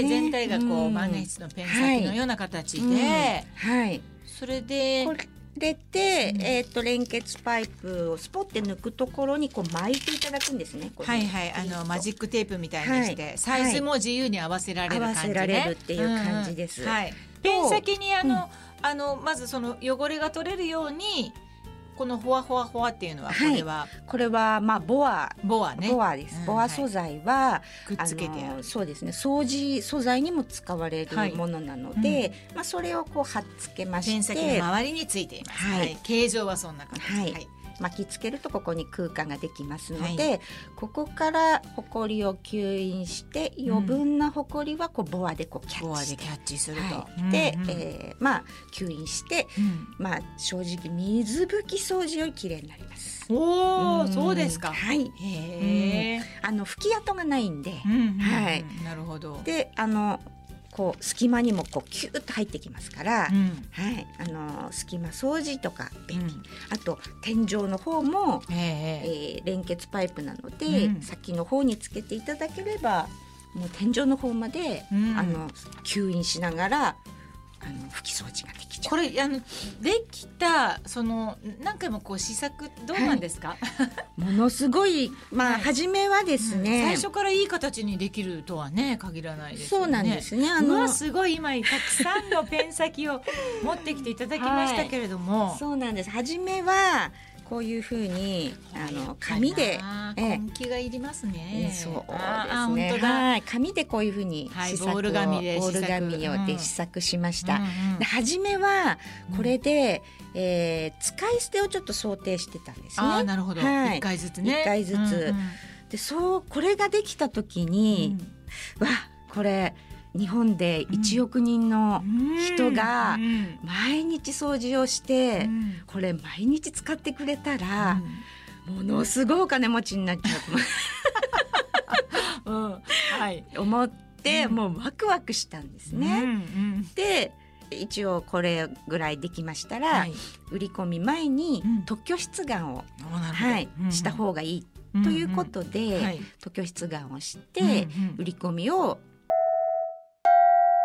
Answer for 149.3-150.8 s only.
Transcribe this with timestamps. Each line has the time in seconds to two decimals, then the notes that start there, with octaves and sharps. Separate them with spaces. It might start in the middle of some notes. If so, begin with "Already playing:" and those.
Already playing: E5 F#5
150.25 F5 G5